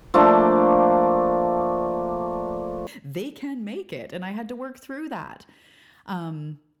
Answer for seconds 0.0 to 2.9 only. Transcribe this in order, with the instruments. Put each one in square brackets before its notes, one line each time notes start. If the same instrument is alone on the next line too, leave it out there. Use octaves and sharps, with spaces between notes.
[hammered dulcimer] F3 A3 A#3 D4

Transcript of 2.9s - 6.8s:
they can make it. And I had to work through that. Um,